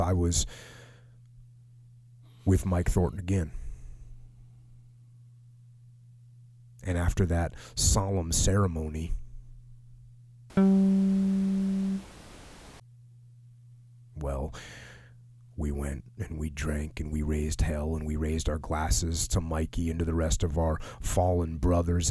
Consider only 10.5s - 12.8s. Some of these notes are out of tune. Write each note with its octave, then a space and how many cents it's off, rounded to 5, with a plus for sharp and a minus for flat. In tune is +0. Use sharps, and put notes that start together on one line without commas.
G3 -25